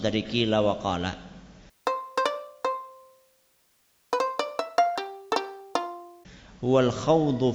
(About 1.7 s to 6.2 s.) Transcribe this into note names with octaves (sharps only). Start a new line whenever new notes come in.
C5
C5
D5
C5
B4
C5
D5
E5
F5
G4
A4
G4
F4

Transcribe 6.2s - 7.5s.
wal khawdu